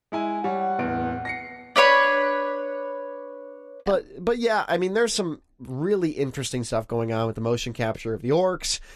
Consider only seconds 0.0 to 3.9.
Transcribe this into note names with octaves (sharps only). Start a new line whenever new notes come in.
G#3 E4 G#5
G3 C#5 F#5
D1 E2 D7
A#6 C7 C#7
D4 B4 C#5 B5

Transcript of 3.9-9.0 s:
but but yeah, I mean, there's some really interesting stuff going on with the motion capture of the orcs.